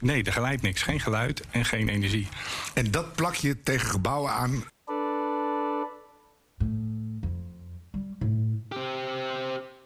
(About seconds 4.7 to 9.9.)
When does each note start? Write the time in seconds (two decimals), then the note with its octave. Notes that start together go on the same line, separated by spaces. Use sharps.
4.88 D4 A4 B4 D5
6.60 A2
7.23 F2
7.94 G3
8.21 A2
8.72 C4 G4